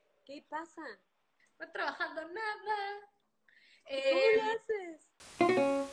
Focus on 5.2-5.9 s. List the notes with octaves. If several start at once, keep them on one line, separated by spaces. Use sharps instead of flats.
F4
F#4
C#4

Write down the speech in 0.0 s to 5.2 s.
¿Qué pasa? No he trabajando nada. ¿Cómo Eh, lo haces?